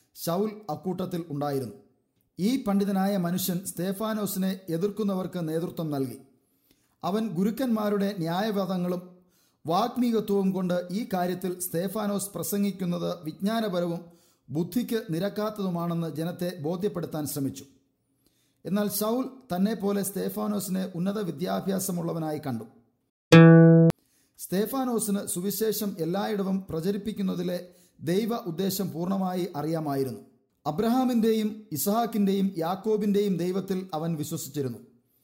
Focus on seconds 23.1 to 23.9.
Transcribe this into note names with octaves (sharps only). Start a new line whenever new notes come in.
E3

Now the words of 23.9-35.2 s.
സ്തേഫാനോസിന് സുവിശേഷം എല്ലായിടവും പ്രചരിപ്പിക്കുന്നതിലെ ദൈവ ഉദ്ദേശം പൂർണമായി അറിയാമായിരുന്നു. അബ്രഹാമിന്റെയും ഇസഹാക്കിന്റെയും യാക്കോബിന്റെയും ദൈവത്തിൽ അവൻ വിശ്വസിച്ചിരുന്നു.